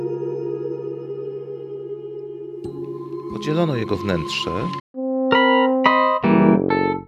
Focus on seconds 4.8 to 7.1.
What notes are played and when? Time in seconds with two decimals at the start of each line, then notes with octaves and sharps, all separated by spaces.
4.97 C4
5.32 A#4 B5
5.86 C5 D#5 B5
6.24 F#1 E3 G3 A#3
6.70 A4